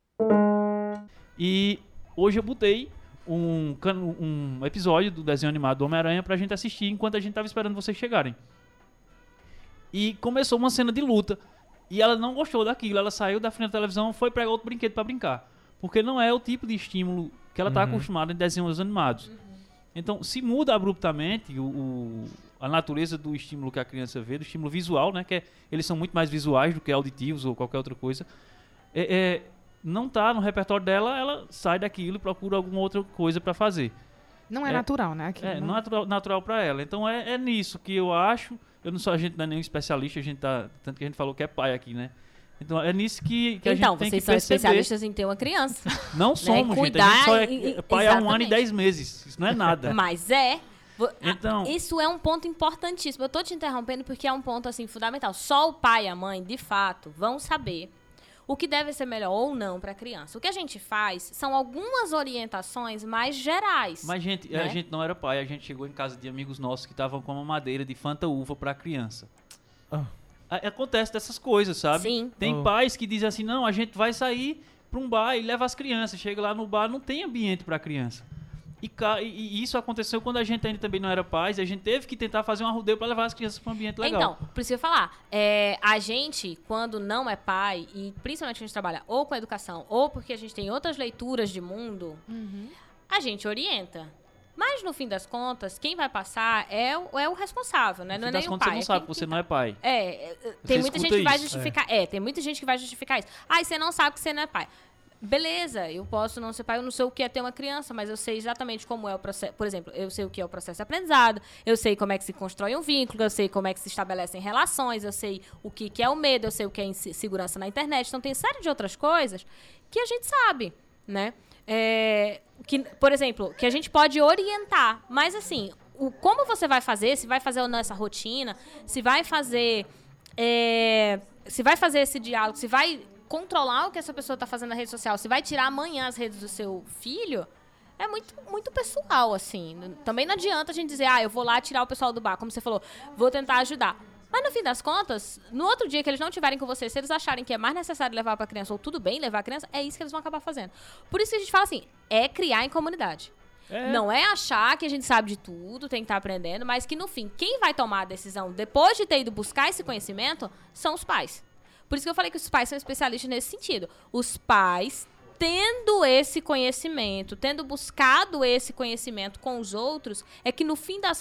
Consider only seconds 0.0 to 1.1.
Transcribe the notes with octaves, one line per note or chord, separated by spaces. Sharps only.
A3
G#3